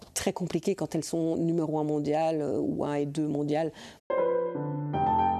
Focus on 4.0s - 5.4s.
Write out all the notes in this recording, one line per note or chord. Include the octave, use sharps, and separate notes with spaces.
C5
F3 B4
D3
F1 G5
A5
G5